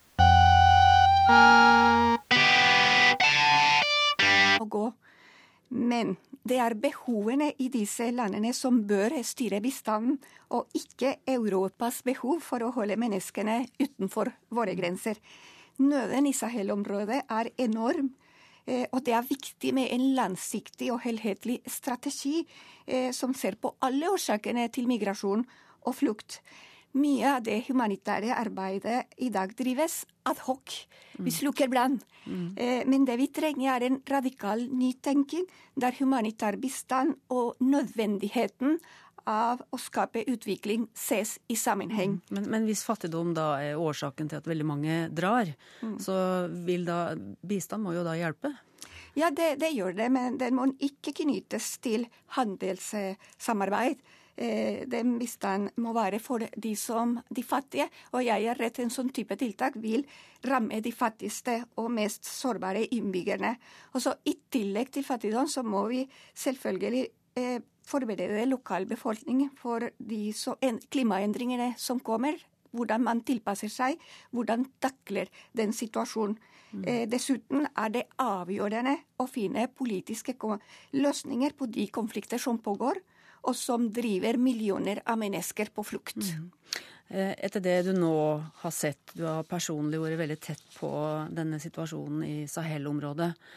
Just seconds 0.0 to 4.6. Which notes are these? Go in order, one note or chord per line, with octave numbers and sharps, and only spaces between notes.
F2 F#5 G5
A#3 G#5 F6
B3 G4
F#5 A5
D5
G2 G3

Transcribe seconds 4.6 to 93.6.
å gå. Men det er behovene i disse landene som bør styre bistanden, og ikke Europas behov for å holde menneskene utenfor våre grenser. Nøden i Sahel-området er enorm. Eh, og det er viktig med en langsiktig og helhetlig strategi eh, som ser på alle årsakene til migrasjon og flukt. Mye av det humanitære arbeidet i dag drives ad hoc. Vi slukker brann. Mm. Eh, men det vi trenger, er en radikal nytenking der humanitær bistand og nødvendigheten av å skape utvikling ses i sammenheng. Mm. Men, men, hvis fattigdom da er årsaken til at veldig mange drar, mm. så vil da bistand må jo da hjelpe? Ja, det, det gjør det, men den må ikke knyttes til handelssamarbeid. Eh, den bistanden må være for de som de fattige, og jeg er redd en sånn type tiltak vil ramme de fattigste og mest sårbare innbyggerne. Og så I tillegg til fattigdom så må vi selvfølgelig eh, forberede lokalbefolkningen for de klimaendringene som kommer hvordan man tilpasser seg, hvordan takler den situasjonen. Mm. Eh, dessuten er det avgjørende å finne politiske løsninger på de konflikter som pågår, og som driver millioner av mennesker på flukt. Mm. Eh, etter det du nå har sett, du har personlig vært veldig tett på denne situasjonen i Sahel-området.